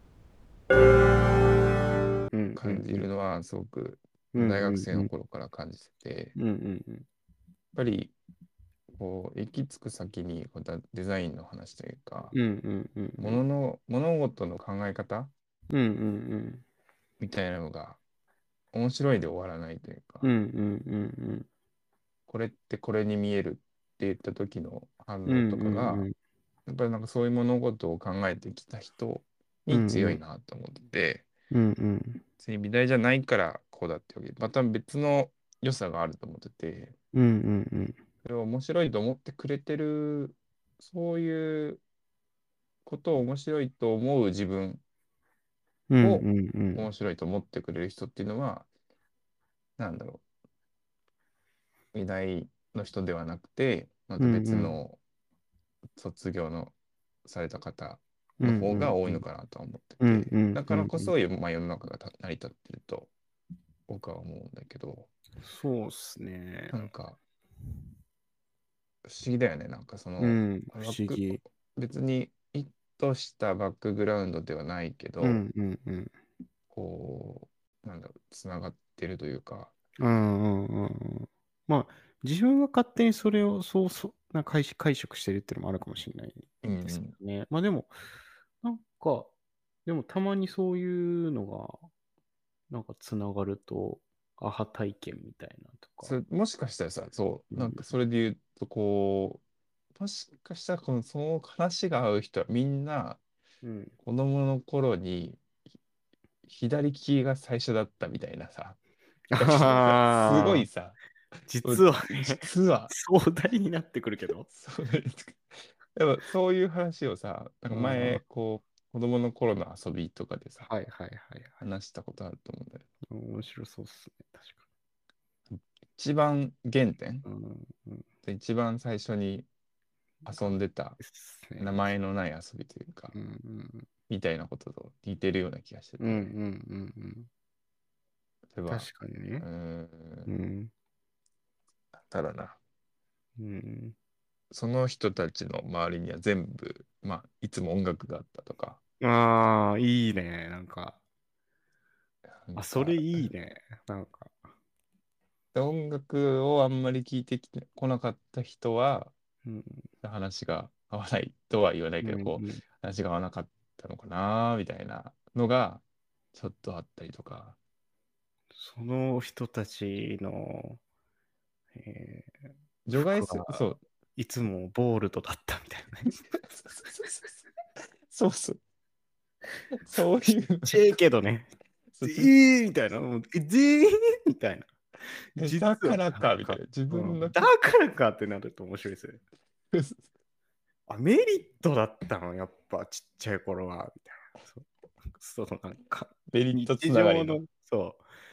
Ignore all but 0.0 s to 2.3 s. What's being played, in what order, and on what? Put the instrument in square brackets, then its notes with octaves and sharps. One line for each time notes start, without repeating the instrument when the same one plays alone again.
[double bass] A#1 [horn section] D3 G3 [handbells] G4 [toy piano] C5